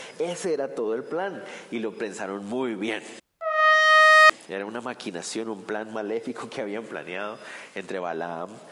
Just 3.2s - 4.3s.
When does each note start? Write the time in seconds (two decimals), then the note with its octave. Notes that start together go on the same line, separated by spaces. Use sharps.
3.44 D#5